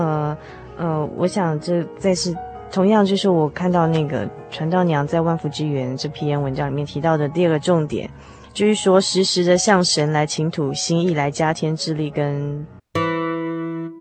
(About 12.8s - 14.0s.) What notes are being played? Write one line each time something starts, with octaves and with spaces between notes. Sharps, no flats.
E3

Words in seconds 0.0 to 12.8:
呃呃，我想这再是同样就是我看到那个传道娘在万福之源这篇文章里面提到的第二个重点，就是说时时的向神来倾吐心意，来加添智力跟。